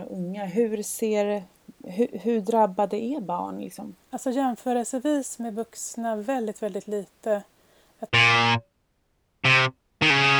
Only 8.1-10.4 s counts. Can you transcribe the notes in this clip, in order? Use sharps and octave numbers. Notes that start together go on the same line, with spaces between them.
A#2
C3
D#3
C#3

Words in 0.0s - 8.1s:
och unga. Hur, ser, hur, hur drabbade är barn? Liksom? Alltså jämförelsevis med vuxna väldigt, väldigt lite. Jag